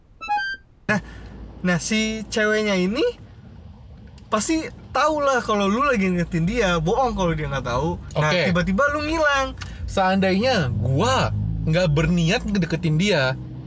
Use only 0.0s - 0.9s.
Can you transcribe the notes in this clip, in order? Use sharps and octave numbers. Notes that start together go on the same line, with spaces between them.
E6
G#5
G6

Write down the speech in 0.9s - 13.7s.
Nah, nah si ceweknya ini pasti tahu lah kalau lu lagi ngedeketin dia, bohong kalau dia nggak tahu. Nah, Oke. tiba-tiba lu ngilang. seandainya gua nggak berniat ngedeketin dia